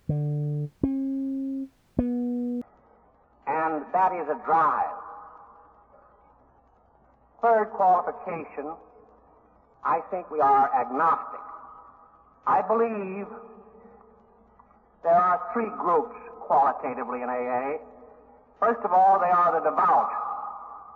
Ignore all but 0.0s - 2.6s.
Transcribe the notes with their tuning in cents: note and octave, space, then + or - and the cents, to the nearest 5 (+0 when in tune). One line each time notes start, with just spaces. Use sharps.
D3 +10
C#4 -45
B3 -25